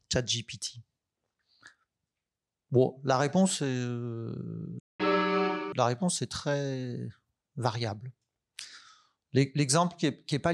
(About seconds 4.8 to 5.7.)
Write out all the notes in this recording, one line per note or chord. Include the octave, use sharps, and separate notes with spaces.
F#3 D#4 G4 D5 E6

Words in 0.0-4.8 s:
ChatGPT Bon, la réponse, est, euh,